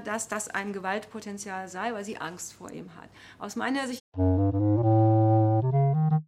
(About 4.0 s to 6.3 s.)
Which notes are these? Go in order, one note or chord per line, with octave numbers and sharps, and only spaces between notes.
F#2
G2
G2
G#2
A#2
A2
C3
C#3
D#3
D#3